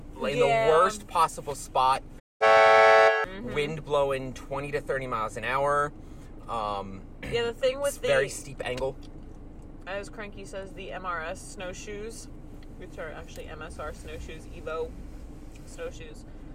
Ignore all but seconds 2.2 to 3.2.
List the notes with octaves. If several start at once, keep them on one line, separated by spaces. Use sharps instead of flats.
A4 C#5 E5 F#5 G5